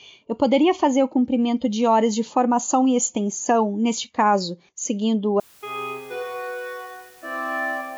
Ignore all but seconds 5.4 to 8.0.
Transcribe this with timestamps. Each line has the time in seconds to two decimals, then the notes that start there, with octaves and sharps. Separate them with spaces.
5.63 C3 G#4
6.10 F#4 B4
7.23 C4 E4 D5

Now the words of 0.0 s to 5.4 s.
Eu poderia fazer o cumprimento de horas de formação e extensão, neste caso, seguindo o